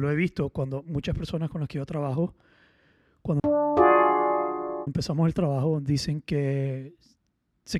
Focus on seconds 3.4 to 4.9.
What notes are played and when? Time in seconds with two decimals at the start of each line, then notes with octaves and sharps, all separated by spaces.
3.44 D4
3.77 F4 F#4 G#4 D5